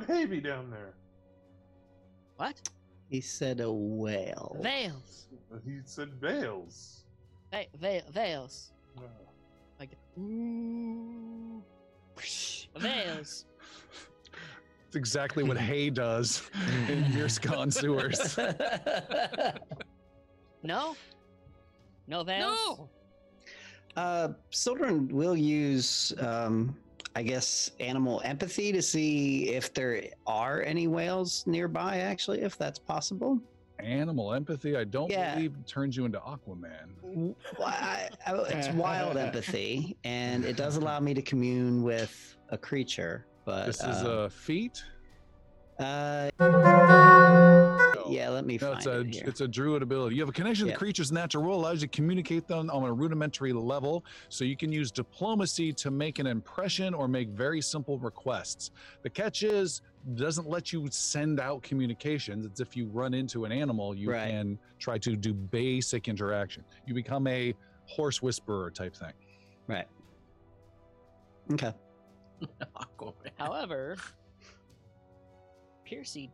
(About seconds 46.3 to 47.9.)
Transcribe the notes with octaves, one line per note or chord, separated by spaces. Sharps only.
F3 F#4
D#3
F#3 F4
F3
D#3 F#4
F3
B4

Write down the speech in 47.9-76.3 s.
no. yeah. Let me No, find it's a it here. it's a druid ability. You have a connection Yeah. to creatures' natural world, allows you to communicate them on a rudimentary level. So you can use diplomacy to make an impression or make very simple requests. The catch is doesn't let you send out communications. It's if you run into an animal, you Right. can try to do basic interaction. You become a horse whisperer type thing. right. Okay. However, Piercy